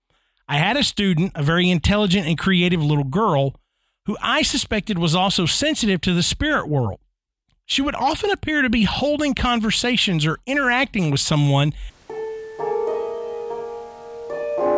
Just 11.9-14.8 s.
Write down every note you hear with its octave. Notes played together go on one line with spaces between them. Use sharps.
A4
G#3 A#3 A4
D#5 E5 A#5
A#3
D5 D#6
F3 G#3 C4 D4